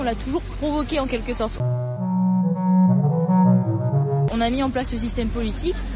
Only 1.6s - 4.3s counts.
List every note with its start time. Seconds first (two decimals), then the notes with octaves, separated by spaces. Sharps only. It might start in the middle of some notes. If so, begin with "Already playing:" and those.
Already playing: B2
1.98 F#3
2.43 E3
2.54 F#3
2.87 B2
2.94 C#3
3.01 D3
3.09 E3
3.27 F#3
3.45 B2
3.64 A2
3.77 B2
3.91 C#3
4.05 C#3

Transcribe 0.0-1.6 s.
l'a toujours provoquée en quelque sorte.